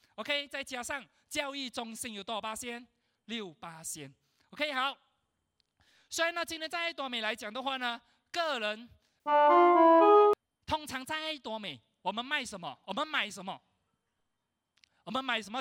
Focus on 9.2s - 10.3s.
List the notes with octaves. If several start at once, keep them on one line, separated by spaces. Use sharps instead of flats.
D4
F4
E4
G#4